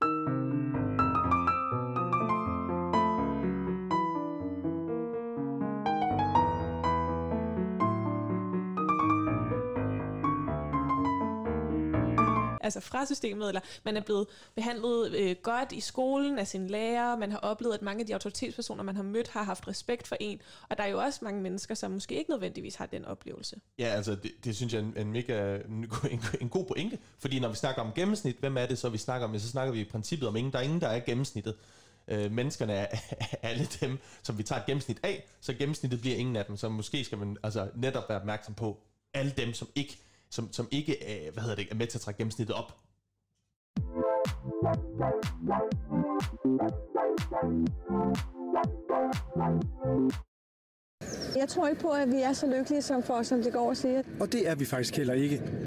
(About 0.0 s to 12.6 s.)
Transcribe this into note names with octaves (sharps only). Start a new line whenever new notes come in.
D#3 E6
C3
D3
G#1
F1 E6
D#6
F2
D6
C4 E6
B2
F3 D#6
D6
A3
C6
F2
F3
A3 B5
C#2
F#3
F#3
E3 B5
D4
F#2
E3
A#3
A#3
C#3
G#3
D#3 G5
F#5
G1
G#5
E2 A#5
E2
E2 B5
E2
A3
F#3
A2 C6
D4
F#3
F#3
D#3 D#6
D6
G#2 C#6
D6
A#1
B3
G#1
G#1
D3 C#6
D2
C#3 C6
C6
F#2
B5
A3
D#2
D#3
A#1
A3 D6
C#6
C6